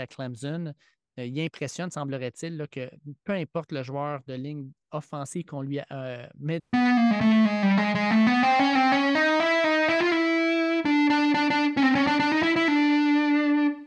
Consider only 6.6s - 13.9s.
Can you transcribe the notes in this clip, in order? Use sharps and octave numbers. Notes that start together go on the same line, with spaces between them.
B3
A#3
G#3
A3
G#3
G3
G#3
G#3
A3
B3
C4
C#4
C4
C#4
D#4
E4
D#4
E4
F4
E4
D4
D4
D4
D4
C#4
C4
C#4
D4
D4
D#4
E4
E4
D4